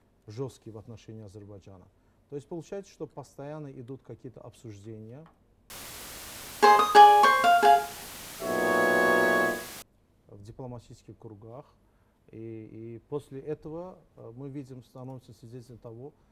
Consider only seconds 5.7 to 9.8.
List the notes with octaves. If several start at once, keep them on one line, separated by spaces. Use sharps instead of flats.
G#4 C5 D#5 D#6
D#6
G#4 D5 G#5
C5 C#6
F5
G#4 F5
B1 A#2 B3 F#4 C#5 E5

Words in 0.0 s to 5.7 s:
жесткие в отношении Азербайджана. То есть получается, что постоянно идут какие-то обсуждения